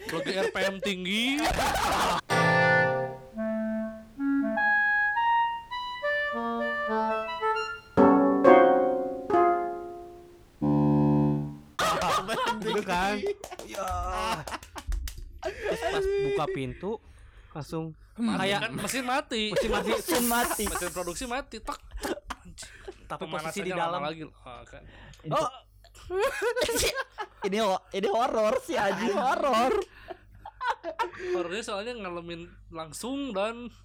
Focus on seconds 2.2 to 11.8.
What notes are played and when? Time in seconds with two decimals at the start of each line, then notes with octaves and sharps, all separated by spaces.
2.30 A2 C3 E3 A#3 D4 G4
3.34 A3
4.18 C#4
4.42 A3
4.57 G#5
5.16 A#5
5.71 B5
6.03 D5
6.34 A#3
6.59 D5
6.88 A3
7.09 E5
7.28 B5
7.42 A4
7.55 F6
7.97 G3 B3 C#4 A4
8.45 C4 D#4 F4 F#4 C5 C#5
9.30 F4 G#4
10.62 D2